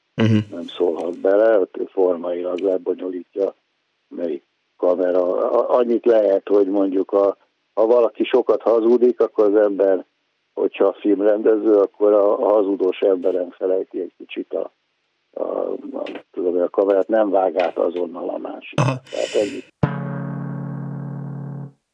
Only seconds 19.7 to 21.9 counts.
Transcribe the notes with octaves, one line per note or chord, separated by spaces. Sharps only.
C#3 F3 A3